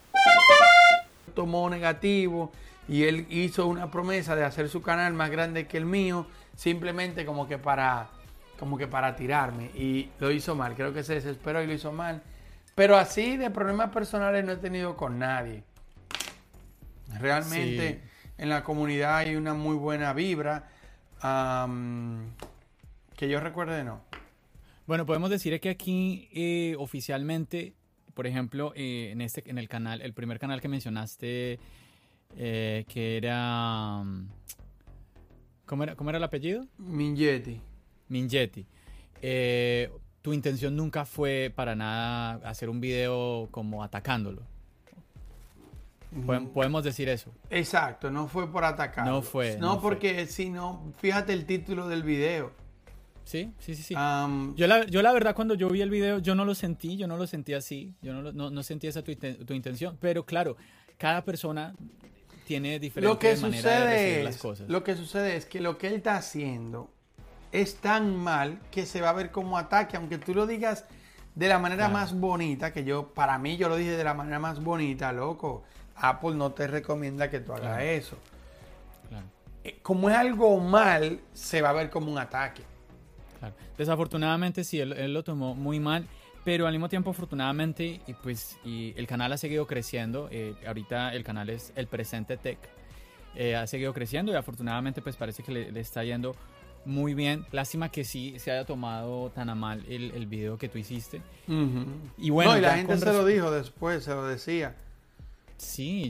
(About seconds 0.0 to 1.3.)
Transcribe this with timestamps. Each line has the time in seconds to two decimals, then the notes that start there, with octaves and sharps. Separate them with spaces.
0.15 G5
0.27 F5
0.38 C6
0.50 D5
0.61 F5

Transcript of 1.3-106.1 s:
tomó negativo y él hizo una promesa de hacer su canal más grande que el mío, simplemente como que para, como que para tirarme. Y lo hizo mal, creo que se desesperó y lo hizo mal. Pero así de problemas personales no he tenido con nadie. Realmente Sí. en la comunidad hay una muy buena vibra. Am, que yo recuerde, no. Bueno, podemos decir que aquí eh, oficialmente, por ejemplo, eh, en este, en el canal, el primer canal que mencionaste, eh, que era, ¿cómo era, cómo era el apellido? Mingetti. Mingetti. Eh, tu intención nunca fue para nada hacer un video como atacándolo. Podem- Podemos decir eso. Exacto, no fue por atacar. No fue, No, porque si no, fíjate el título del video. Sí, sí, sí, sí. Am, Yo la, yo la verdad cuando yo vi el video yo no lo sentí, yo no lo sentí así, yo no, lo- no, no sentí esa tu, tu intención, pero claro, cada persona tiene diferente lo que manera de recibir las cosas. lo que sucede es que lo que él está haciendo es tan mal que se va a ver como ataque, aunque tú lo digas de la manera Claro. más bonita, que yo, para mí yo lo dije de la manera más bonita, loco. Apple no te recomienda que tú hagas Claro. eso. Claro, Eh, Como es algo mal, se va a ver como un ataque. claro. Desafortunadamente sí, él, él lo tomó muy mal, pero al mismo tiempo afortunadamente y pues y el canal ha seguido creciendo. eh, ahorita el canal es El Presente Tech. eh, ha seguido creciendo y afortunadamente pues parece que le, le está yendo muy bien. Lástima que sí se haya tomado tan a mal el, el video que tú hiciste. Y bueno, no, y la gente se lo dijo después, se lo decía. Sí,